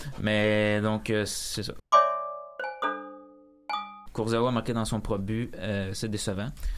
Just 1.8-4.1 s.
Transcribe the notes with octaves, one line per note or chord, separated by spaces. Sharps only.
C#5 D5 E5 G#5 C6 D6
C5 G#5
D4 A4 C5 D#6
G#5 D#6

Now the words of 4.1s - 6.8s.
Kurzawa a marqué dans son propre but. euh, c'est décevant.